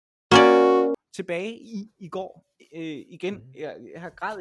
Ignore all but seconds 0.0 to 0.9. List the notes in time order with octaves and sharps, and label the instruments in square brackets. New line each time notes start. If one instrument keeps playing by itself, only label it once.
[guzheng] A#3 C#4 D5 [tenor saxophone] F#4